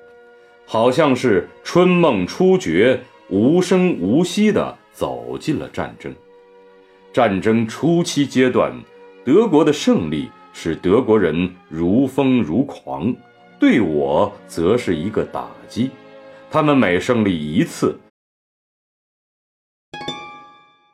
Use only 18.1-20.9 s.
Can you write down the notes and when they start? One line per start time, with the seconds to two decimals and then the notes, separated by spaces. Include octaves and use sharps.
19.94 G#5
20.01 C#6
20.08 D6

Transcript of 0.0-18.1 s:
好像是春梦初觉，无声无息地走进了战争。战争初期阶段，德国的胜利使德国人如疯如狂，对我则是一个打击。他们每胜利一次，